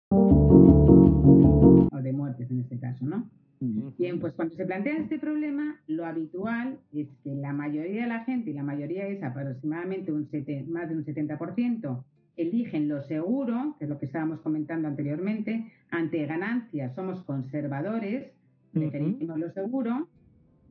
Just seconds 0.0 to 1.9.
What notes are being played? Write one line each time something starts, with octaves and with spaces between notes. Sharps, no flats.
G3
A#3
D2
C#3 F#3 A#3 E4
D2
C#3 F#3 A#3 E4
D2
C#3 F#3 A#3 E4
D2
C#3 F#3 A#3 E4